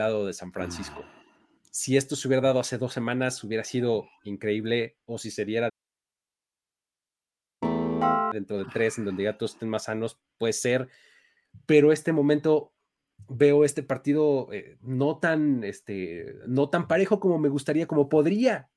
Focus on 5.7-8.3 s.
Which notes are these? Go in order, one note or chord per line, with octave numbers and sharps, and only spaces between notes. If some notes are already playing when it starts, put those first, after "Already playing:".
E2 A3 G4 A#5
F5 G5 C6 E6